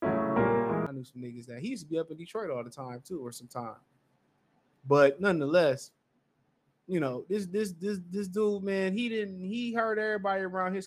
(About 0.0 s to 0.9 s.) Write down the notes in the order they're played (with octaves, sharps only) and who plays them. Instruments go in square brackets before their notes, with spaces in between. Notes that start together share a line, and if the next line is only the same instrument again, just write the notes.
[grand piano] C#3 F#3 A3 C#4 E4
A#2 G3 A#3 A#4
E3 G#3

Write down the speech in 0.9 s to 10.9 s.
I knew some niggas that he used to be up in Detroit all the time too, or some time. But nonetheless, you know, this this this this dude, man, he didn't he heard everybody around his